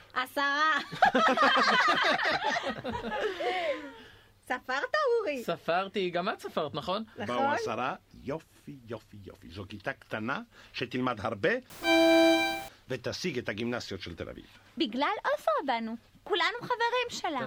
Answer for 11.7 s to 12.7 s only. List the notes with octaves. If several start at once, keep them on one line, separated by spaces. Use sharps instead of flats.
E4 G5